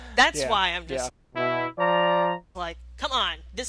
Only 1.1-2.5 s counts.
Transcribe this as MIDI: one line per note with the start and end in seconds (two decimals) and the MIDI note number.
1.35 1.66 47
1.35 1.66 64
1.79 2.33 53
1.79 2.33 74
1.79 2.33 82